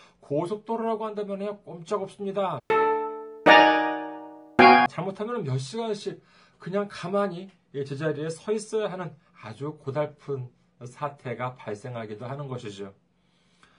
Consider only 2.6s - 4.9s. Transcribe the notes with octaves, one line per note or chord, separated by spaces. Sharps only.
A4
D#4 A#4 D5 F#5 G#5 A#5
B3 F#4 F5 G5 G#5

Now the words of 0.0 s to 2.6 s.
고속도로라고 한다면요, 꼼짝 없습니다.